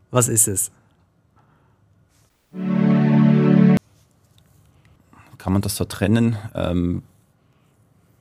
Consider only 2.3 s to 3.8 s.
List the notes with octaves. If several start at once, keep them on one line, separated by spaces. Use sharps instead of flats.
D3 F#3 A3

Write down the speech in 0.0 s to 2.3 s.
Was ist es?